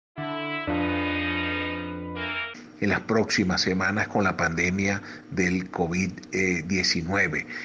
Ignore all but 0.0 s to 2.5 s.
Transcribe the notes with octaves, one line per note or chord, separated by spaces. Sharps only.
D3 E4
F2 C#3 F3 D4 D#4 F4 B4
E3 A#3 A#4